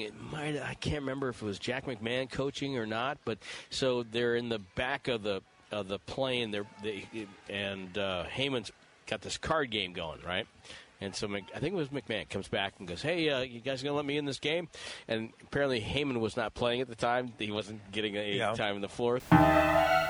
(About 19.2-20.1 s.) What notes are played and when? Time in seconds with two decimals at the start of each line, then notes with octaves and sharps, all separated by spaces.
19.32 D#2 D#5 E5 A5
19.71 E5 F#5 F6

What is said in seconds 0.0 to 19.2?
It might I can't remember if it was Jack McMahon coaching or not. But so they're in the back of the of the plane. They're they, and uh, Heyman's got this card game going right. And so Mc, I think it was McMahon comes back and goes, "Hey, uh, you guys gonna let me in this game?" And apparently Heyman was not playing at the time; he wasn't getting any Yeah. time on the floor.